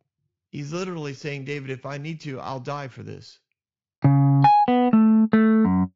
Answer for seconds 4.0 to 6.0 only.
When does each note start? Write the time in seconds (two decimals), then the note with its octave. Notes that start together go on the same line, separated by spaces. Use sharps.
4.04 C#3
4.44 G#5
4.68 B3
4.93 A3
5.33 A3
5.65 F#2